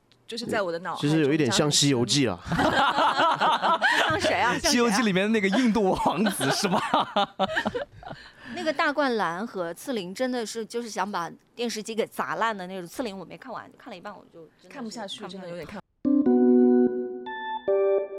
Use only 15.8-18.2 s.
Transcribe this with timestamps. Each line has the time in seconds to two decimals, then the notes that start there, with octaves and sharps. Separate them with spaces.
16.05 C4 D4
16.26 B3 F#4
17.26 A5
17.68 G4 D5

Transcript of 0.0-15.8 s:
就是在我的脑海中。其实有一点像《西游记》啊，像谁啊？《西游记》里面的那个印度王子是吧？那个大灌篮和刺陵真的是就是想把电视机给砸烂的那种。刺陵我没看完，看了一半我就看不下去，真的有点看不下去。